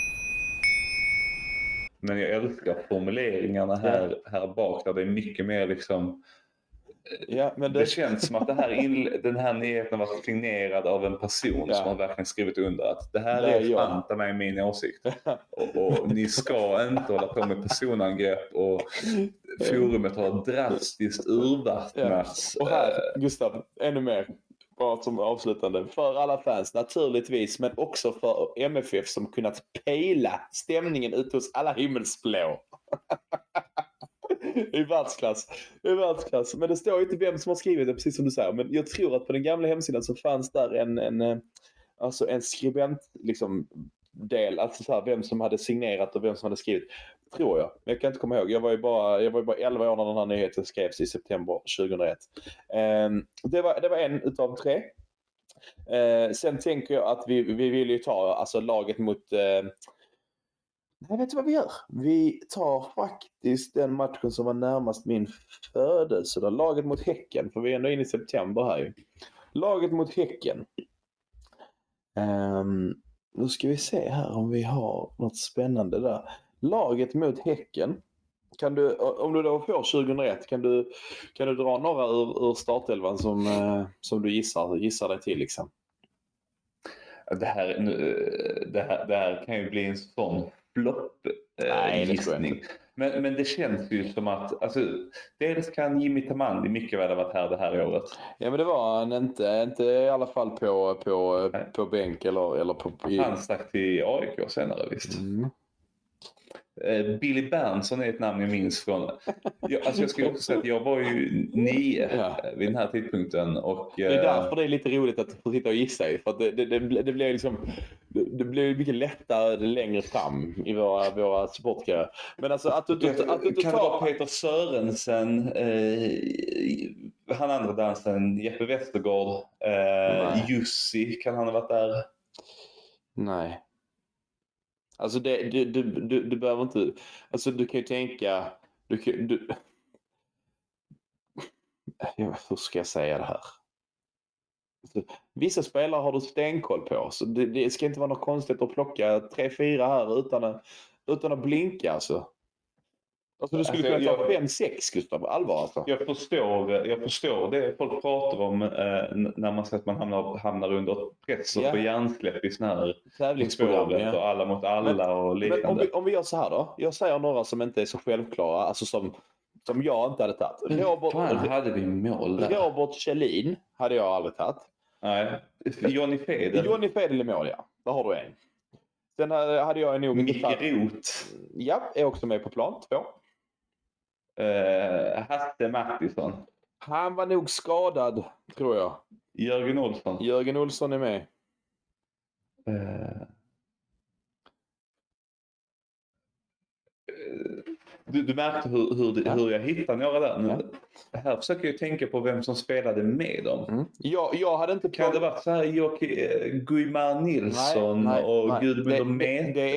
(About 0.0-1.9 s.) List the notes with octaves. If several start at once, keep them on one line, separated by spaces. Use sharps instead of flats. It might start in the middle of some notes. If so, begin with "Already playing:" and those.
Already playing: D#7
C#7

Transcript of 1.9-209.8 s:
Men jag älskar formuleringarna här, här bak där det är mycket mer liksom Ja, men det... det känns som att det här den här nyheten var signerad av en person ja. som har verkligen skrivit under att det här det är, fan mig min åsikt. och, och, ni ska inte hålla på med personangrepp och forumet har drastiskt urvattnats. Ja. Och här, Gustav, ännu mer bara som avslutande. För alla fans naturligtvis, men också för MFF som kunnat pejla stämningen ute hos alla himmelsblå. I världsklass. I världsklass. Men det står inte vem som har skrivit det, precis som du säger. Men jag tror att på den gamla hemsidan så fanns där en, en, eh, alltså en skribent liksom, del, alltså så här, vem som hade signerat och vem som hade skrivit. Tror jag. Men jag kan inte komma ihåg. Jag var ju bara, jag var ju bara 11 år när den här nyheten skrevs i september 2001. Ehm, det, var, det var en utav tre. Ehm, sen tänker jag att vi, vi vill ju ta alltså, laget mot eh, Nej, vet du vad vi gör? Vi tar faktiskt den matchen som var närmast min födelsedag. Laget mot Häcken. För vi är ändå inne i september här ju. Laget mot Häcken. Um, nu ska vi se här om vi har något spännande där. Laget mot Häcken. Kan du, om du då får 2001, kan du, kan du dra några ur, ur startelvan som, uh, som du gissar, gissar dig till? Liksom? Det här, eh, det, här, det här kan ju bli en sån flopp-gissning. Eh, men, men det känns ju som att alltså, dels kan Jimmy Tamandi mycket väl ha varit här det här året. Ja men det var han inte. Inte i alla fall på, på, på bänk eller, eller på... Han stack till AIK senare visst. Mm. Eh, Billy Bernson är ett namn jag minns från... Jag, alltså jag ska också säga att jag var ju nio ja. vid den här tidpunkten. Och, det är därför eh, det är lite roligt att få sitta och gissa. För det, det, det, det, blir liksom, det, blir mycket lättare längre fram i våra, våra supportkarriärer. Men alltså att du, att, att du Kan tar... det vara Peter Sörensen, eh, han andra dansen, Jeppe Westergård, eh, Jussi, kan han ha varit där? Nej. Alltså det, du, du, du, du behöver inte... Alltså du kan ju tänka... Du kan, du, ja, hur ska jag säga det här? Alltså, vissa spelare har du stenkoll på. Så det, det ska inte vara något konstigt att plocka tre, fyra här utan, utan att blinka. Alltså. Alltså du skulle alltså, kunna ta 5-6 Gustav, allvar alltså. Jag förstår, jag förstår det folk pratar om eh, när man säger att man hamnar, hamnar under press och ja. får hjärnsläpp i sådana här tävlingsprogram. Ja. Och alla mot alla men, och liknande. Om vi, om vi gör så här då. Jag säger några som inte är så självklara. Alltså som, som jag inte hade tagit. Robert, Fan, hade vi mål där? Robert Kjellin hade jag aldrig tagit. Nej. Johnny Fedel. Johnny Fedel i mål ja. Där har du en. Sen hade jag nog Micke Roth. Ja, är också med på plan. Två. Uh, Hasse Mattisson. Han var nog skadad, tror jag. Jörgen Olsson. Jörgen Olsson är med. Uh, du, du märkte hur, hur, ja. hur jag hittade några där. Nu, ja. Här försöker jag tänka på vem som spelade med dem. Mm. Jag, jag hade inte... Kan det vara så här Joki, Guimar Nilsson nej, nej, och Gud det, det, det